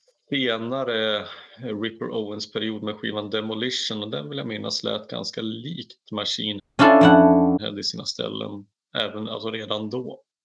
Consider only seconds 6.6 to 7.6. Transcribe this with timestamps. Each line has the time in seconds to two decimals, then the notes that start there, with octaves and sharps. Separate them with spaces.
6.79 C#4 D4 E4 F4 A4
7.01 F2 E4 F#5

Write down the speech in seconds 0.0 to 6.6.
senare Ripper Owens period med skivan Demolition och den vill jag minnas lät ganska likt Machine